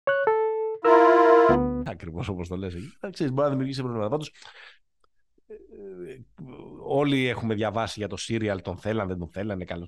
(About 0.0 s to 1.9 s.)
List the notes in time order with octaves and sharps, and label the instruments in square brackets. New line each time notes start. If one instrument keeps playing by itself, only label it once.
[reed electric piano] C#5 F#6
A4
[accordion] E4 F4 [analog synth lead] A#4 [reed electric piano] E6
[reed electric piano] D2 B3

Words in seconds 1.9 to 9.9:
ακριβώς όπως το λες. Ξέρεις, μπορεί να δημιουργήσει προβλήματα. Πάντως, ε, ε, όλοι έχουμε διαβάσει για το serial, τον θέλαν, δεν τον θέλαν, είναι καλός